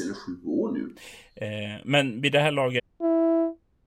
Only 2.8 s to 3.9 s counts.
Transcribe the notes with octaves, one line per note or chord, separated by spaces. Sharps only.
E4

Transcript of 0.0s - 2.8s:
eller sju år nu. Eh, men vid det här laget